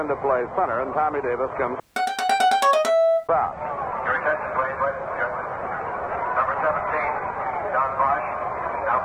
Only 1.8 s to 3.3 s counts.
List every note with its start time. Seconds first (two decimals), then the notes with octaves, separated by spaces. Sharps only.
1.96 F#5
2.07 G5
2.19 F#5
2.29 G5
2.40 F#5
2.51 G5
2.62 C#5
2.73 D#5
2.85 E5